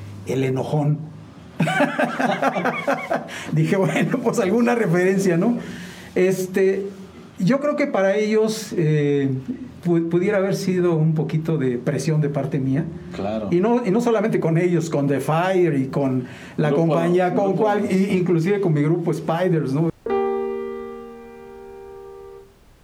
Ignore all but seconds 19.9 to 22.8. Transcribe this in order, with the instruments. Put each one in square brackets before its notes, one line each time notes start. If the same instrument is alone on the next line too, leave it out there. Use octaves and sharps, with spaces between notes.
[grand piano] A#3 G4